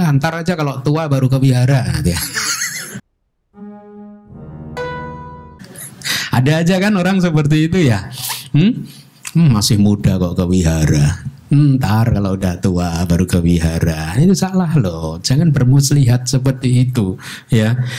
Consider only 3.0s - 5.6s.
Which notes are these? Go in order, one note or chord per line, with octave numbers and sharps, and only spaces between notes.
G#3
F#1 D#2 D#3
B4